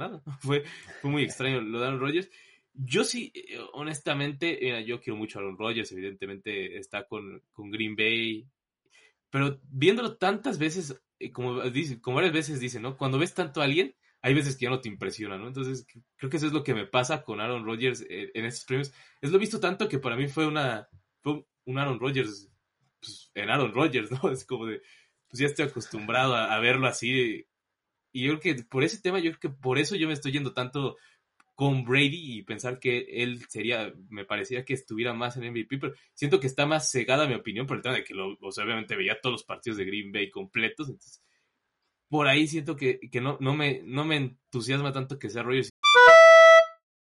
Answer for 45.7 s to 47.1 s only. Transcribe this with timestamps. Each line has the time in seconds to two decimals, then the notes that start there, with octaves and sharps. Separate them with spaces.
45.84 D6
45.96 B4
46.07 E5